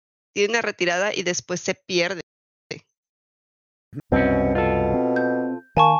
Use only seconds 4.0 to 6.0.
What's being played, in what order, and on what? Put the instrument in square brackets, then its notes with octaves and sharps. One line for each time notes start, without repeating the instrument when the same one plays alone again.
[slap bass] C2 F#2 [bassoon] B2 [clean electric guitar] C4 C#4
[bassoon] B2 [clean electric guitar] F4 A4
[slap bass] C4
[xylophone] G6
[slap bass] D#3 [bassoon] A#3 [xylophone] G#5 A5 C#6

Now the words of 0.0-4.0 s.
tiene una retirada y después se pierde. Ujú.